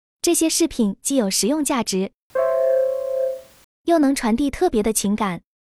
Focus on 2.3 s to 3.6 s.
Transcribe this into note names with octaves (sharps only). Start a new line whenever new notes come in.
C5 C#5 E5